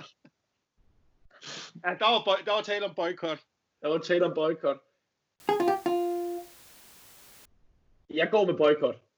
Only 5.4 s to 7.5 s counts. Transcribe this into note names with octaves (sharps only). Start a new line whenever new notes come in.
G#4
F4
G4
F4